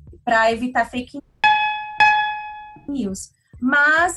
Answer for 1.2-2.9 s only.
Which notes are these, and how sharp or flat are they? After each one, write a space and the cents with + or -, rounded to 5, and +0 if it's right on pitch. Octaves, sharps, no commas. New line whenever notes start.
G#5 +35
G#5 +30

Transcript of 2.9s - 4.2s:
news. Mas